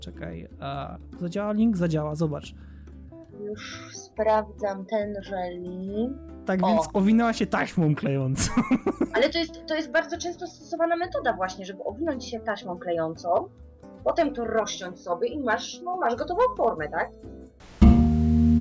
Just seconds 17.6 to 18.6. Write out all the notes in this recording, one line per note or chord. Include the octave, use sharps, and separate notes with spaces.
D#2 A#3